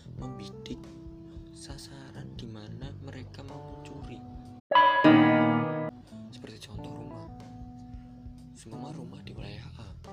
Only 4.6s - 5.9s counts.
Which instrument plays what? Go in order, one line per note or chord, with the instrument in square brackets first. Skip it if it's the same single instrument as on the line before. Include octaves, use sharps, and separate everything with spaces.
[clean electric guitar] C#5 B5
[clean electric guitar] A#2 B3 [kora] D#3